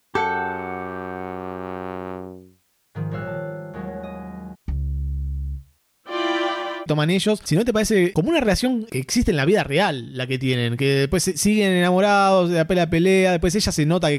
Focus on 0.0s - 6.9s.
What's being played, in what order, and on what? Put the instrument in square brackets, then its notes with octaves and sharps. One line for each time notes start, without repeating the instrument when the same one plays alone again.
[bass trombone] F#2 [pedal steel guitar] G4 F#5 G5 [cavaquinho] A4
[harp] G#2 D#3 F3
A#1 G3 C#5 F5 E6 F#6
A5
D#2 F#3 G#3 C#4
D#5
[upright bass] C#2
[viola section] E4 F4 D5 G5 B5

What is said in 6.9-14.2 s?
toman ellos, sino te parece como una relación que existe en la vida real, la que tienen, que después siguen enamorados, de la pelea pelea, después ella se nota que